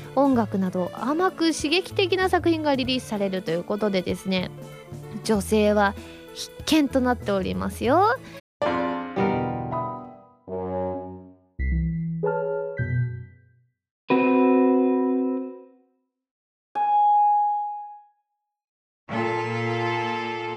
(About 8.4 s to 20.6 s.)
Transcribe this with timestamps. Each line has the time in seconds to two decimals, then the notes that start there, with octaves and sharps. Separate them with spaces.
8.62 F2 D4 F4 G#4 D5
9.16 G1 E2 B2 G3 B3 A#4
9.71 E5 B5 D#6
10.48 F#2
11.59 C2 B6 C7
11.72 E3
12.23 G#4 B4 C#5 A5 F6
12.77 F#2 B2 G6 B6
14.10 C4 F#4 B4
16.75 G#5
19.08 A#2 F4 A4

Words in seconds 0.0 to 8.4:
音楽など甘く刺激的な作品がリリースされるということでですね女性は必見となっておりますよ。